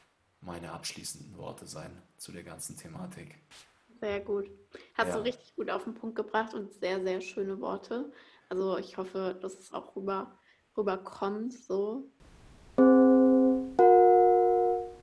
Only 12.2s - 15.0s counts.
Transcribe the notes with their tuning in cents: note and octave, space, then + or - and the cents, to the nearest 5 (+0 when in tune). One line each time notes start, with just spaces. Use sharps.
C4 +5 G#4 -20 C5 -25
F#4 -40 A#4 +0 F#5 -35